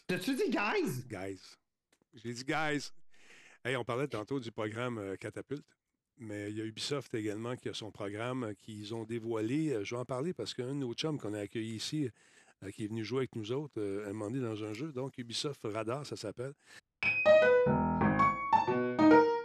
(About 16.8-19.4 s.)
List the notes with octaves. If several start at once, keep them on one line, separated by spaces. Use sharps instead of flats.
D#7
D#5
B4
E1
G#1
C#6
A5
B2
D#4
A#4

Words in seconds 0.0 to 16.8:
T'as-tu dit guys? Guys. J'ai dit guys. Hey, on parlait tantôt du programme euh, Catapulte, mais il y a Ubisoft également qui a son programme euh, qu'ils ont dévoilé. Euh, Je vais en parler parce qu'un de nos chums qu'on a accueilli ici, qui est venu jouer avec nous autres, euh, a demandé dans un jeu, donc Ubisoft Radar, ça s'appelle.